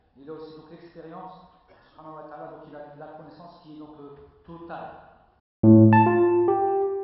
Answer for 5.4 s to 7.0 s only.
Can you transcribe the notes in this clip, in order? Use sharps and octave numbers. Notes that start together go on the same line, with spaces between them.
A2
A5
F4
G4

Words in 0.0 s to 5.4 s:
Il a aussi donc l'expérience, donc il a la connaissance qui est donc euh, totale,